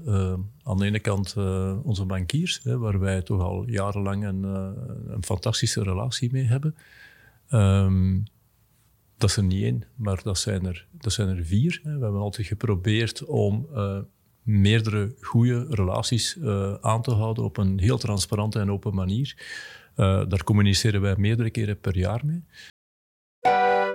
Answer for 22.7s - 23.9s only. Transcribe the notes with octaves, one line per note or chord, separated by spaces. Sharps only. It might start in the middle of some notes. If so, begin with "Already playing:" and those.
G3 B4 F#5 G5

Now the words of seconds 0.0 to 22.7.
Uh, aan de ene kant uh, onze bankiers, hè, waar wij toch al jarenlang een, een fantastische relatie mee hebben. Um, dat is er niet één, maar dat zijn er, dat zijn er vier. Hè. We hebben altijd geprobeerd om meerdere goede relaties aan te houden op een heel transparante en open manier. daar communiceren wij meerdere keren per jaar mee.